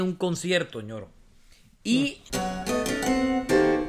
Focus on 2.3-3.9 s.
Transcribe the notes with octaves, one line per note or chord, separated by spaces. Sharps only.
F#2 F#3 C#5 F#5
A3 B3 D#5
C#4 D4
C4 F#5
D#3 A#3 F#4 G4 A4 C5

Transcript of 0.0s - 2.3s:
un concierto, ñoro. Y